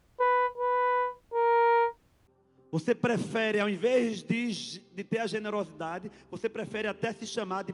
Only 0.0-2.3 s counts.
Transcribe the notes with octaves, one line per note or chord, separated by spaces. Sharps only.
B4
B4
A#4